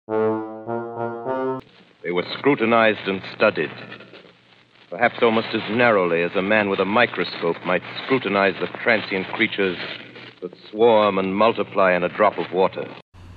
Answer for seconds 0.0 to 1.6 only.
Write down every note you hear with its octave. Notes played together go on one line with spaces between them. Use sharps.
A2
A#2
A#2
C3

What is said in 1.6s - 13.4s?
they were scrutinized and studied, perhaps almost as narrowly as a man with a microscope might scrutinize the transient creatures that swarm and multiply in a drop of water.